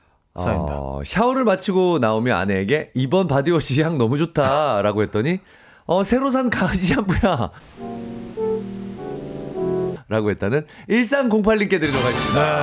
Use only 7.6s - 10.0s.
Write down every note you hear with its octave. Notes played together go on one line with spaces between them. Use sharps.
C2 A#2 F#3 A#3 F4 G4
A#2 G3 A#3 G4 A4
D2 C#3 E3 G3 F#4 G#4
F2 C3 F3 G#3 E4 F#4